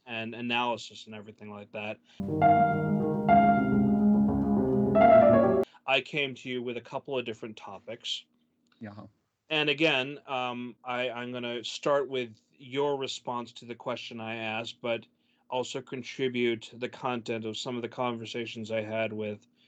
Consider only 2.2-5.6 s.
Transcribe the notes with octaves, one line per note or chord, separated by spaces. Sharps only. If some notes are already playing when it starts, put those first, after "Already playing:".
Already playing: G2
D#3
D#3 F5
G2
D#3
G#3
D#3
D#3
C#2 F5
C#2
C3
C#2
G#3
G#3
C#2
C#2
G#3
C3
G#3
C#2
E5
A#3 F5
E5
A#2
D5
A#2 C#5
F#3 G4